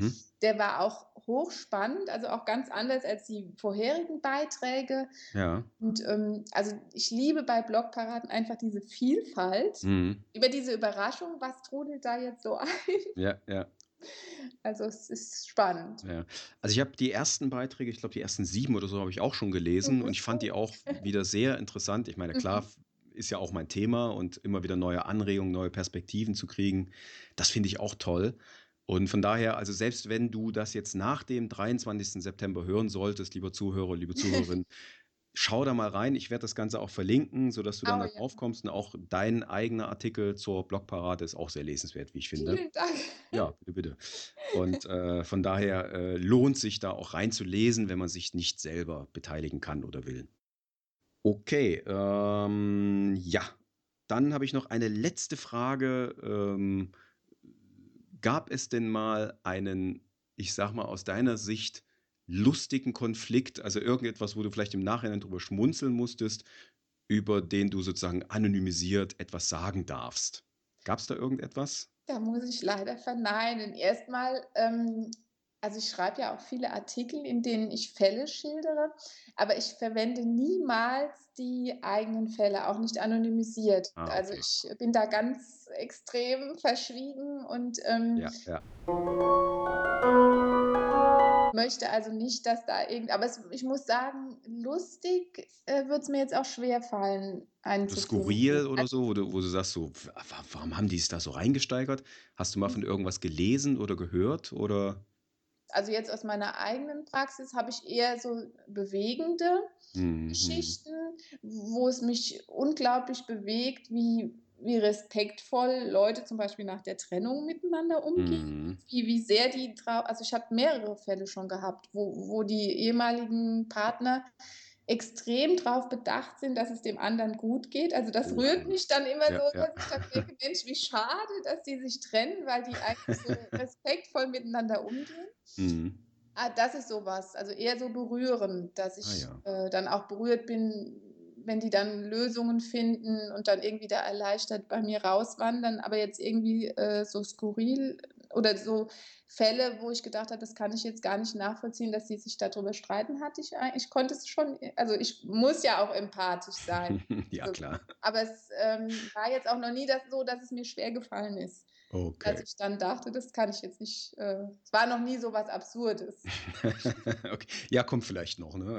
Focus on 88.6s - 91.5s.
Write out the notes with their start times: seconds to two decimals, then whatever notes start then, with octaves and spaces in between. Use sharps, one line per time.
88.88 F3
89.07 C#5
89.20 C#6
89.66 F#5
89.85 F5
90.02 B3
90.33 B5
90.52 D5
90.74 G#5
90.91 C#4
91.19 B5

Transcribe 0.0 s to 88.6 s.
mhm. Der war auch hochspannend, also auch ganz anders als die vorherigen Beiträge. Ja. Und ähm, also ich liebe bei Blogparaden einfach diese Vielfalt. Mhm. Über diese Überraschung, was trudelt da jetzt so ein? Ja, ja. Also es ist spannend. Ja. Also ich habe die ersten Beiträge, ich glaube die ersten sieben oder so habe ich auch schon gelesen Mhm. und ich fand die auch wieder sehr interessant. Ich meine, klar, ist ja auch mein Thema und immer wieder neue Anregungen, neue Perspektiven zu kriegen, das finde ich auch toll. Und von daher, also selbst wenn du das jetzt nach dem 23. September hören solltest, lieber Zuhörer, liebe Zuhörerin, schau da mal rein. Ich werde das Ganze auch verlinken, sodass du dann Oh, da ja. drauf kommst. Und auch dein eigener Artikel zur Blogparade ist auch sehr lesenswert, wie ich finde. Vielen Dank. Ja, bitte, bitte. Und äh, von daher äh, lohnt sich da auch reinzulesen, wenn man sich nicht selber beteiligen kann oder will. Okay, ähm, ja. Dann habe ich noch eine letzte Frage. Ähm, gab es denn mal einen, ich sag mal aus deiner Sicht, lustigen Konflikt, also irgendetwas, wo du vielleicht im Nachhinein drüber schmunzeln musstest, über den du sozusagen anonymisiert etwas sagen darfst? Gab es da irgendetwas? Da muss ich leider verneinen. Erstmal, ähm, also ich schreibe ja auch viele Artikel, in denen ich Fälle schildere, aber ich verwende niemals die eigenen Fälle, auch nicht anonymisiert. Ah, Also okay. ich bin da ganz extrem verschwiegen und ähm, Ja, ja.